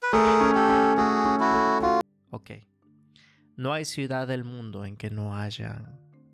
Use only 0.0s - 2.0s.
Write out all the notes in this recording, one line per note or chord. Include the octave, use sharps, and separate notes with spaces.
B4
A3 G#4 A#4
C#4
G4 A4
C#4
A3 F#4 G#4
C#4
E4 F#4
A3
F4 F#4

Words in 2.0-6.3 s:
Ok, no hay ciudad del mundo en que no haya